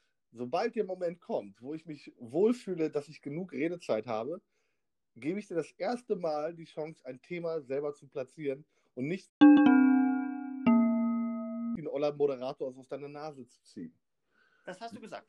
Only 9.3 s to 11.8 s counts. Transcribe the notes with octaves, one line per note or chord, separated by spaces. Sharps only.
D4
D4
C4
A#3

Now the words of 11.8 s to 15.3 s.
wie ein oller Moderator aus deiner Nase zu ziehen. Das hast du gesagt.